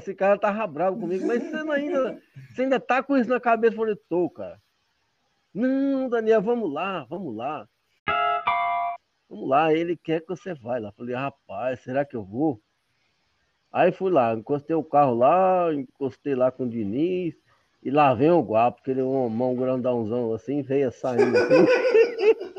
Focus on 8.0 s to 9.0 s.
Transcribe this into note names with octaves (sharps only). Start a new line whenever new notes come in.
G#4 E5 F5
F5 G5 B5 C#6 D6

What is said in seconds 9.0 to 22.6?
Vamos lá, ele quer que você vá lá. Eu falei, rapaz, será que eu vou? Aí fui lá, encostei o carro lá, encostei lá com o Diniz, e lá vem o Guapo, porque ele é um mão grandãozão assim, veio saindo assim.